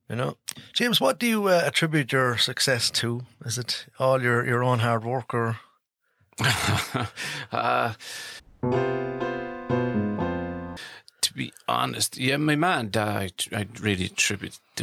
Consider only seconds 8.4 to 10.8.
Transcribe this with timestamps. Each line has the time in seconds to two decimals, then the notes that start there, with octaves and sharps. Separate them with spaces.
8.63 B2
8.71 C3 B3 F4 C5
9.20 B3 F4 C5
9.69 B2 B3 F4 C5
9.94 G#2
10.18 F2 B3 F4 C5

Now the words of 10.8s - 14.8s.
to be honest, yeah, my man died. I really attribute